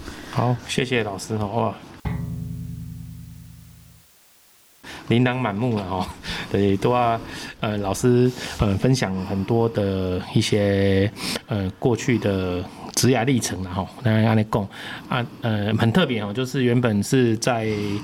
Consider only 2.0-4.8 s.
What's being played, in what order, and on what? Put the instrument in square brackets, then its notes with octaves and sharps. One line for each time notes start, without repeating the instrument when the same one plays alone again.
[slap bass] A#1 E2 C#3